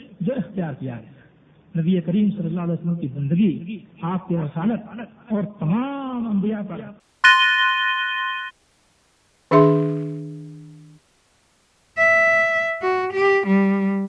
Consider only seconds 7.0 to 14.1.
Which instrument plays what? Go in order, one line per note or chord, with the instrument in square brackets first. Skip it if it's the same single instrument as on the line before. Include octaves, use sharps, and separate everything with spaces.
[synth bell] C6 F#6 A6 A#6 D#7 G7
[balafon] D#3 D4 G#4 E5 C6
[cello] E5
F#4
G4
G3